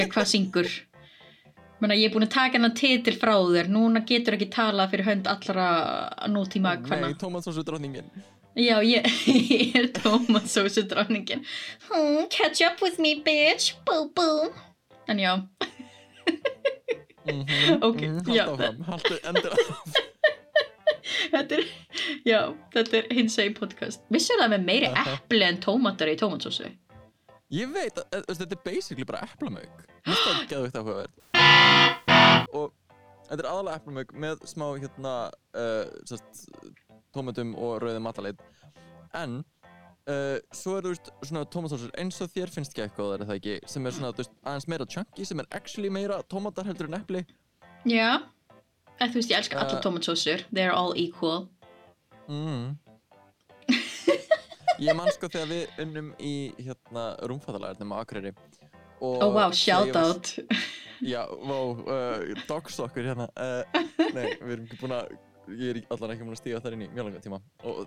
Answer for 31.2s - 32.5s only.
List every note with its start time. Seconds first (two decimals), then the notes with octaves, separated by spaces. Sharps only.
31.35 F4 B4
32.08 E2 B2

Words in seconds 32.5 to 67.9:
og þetta er aðalega eplamauk með smá hérna uh, tómatum og rauðum mataleit en uh, svo er þú veist svona tómatsósur eins og þér finnst gekkóðar er það ekki sem er svona veist aðeins meira chunky sem er actually meira tómatar heldur en epli Já, en þú veist, ég elska allar Uh, tómatsósur. They're all equal. mm. Ég man sko þegar við unnum í hérna rúmfattalæðarnum á Akureyri og Oh wow, þegar shout ég out. Já, vá, uh, dogstokkur hérna uh, Nei, við erum ekki búin að Ég er allan ekki búin að stíga þar inn í mjög langa tíma Og